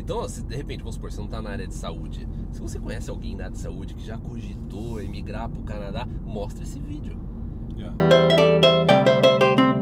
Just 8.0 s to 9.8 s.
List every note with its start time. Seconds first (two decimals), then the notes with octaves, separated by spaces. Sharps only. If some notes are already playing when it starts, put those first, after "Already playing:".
Already playing: E2 E3 G3
8.11 C5 E5
8.30 E5
8.38 A4 D5
8.63 C5 E5
8.89 D2 C3 G3 D5 G5
9.06 C5 E5
9.23 C5 E5
9.41 G4 C5
9.58 C4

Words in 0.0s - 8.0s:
Então, se de repente, vamos supor, você não está na área de saúde. Se você conhece alguém na área de saúde que já cogitou emigrar para o Canadá, mostre esse vídeo. Yeah.